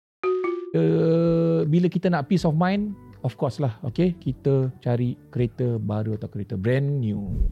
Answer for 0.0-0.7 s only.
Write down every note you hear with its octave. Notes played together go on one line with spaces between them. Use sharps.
F#4
F4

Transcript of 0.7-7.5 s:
bila kita nak peace of mind Of course lah Okay? Kita cari kereta baru Atau kereta brand new.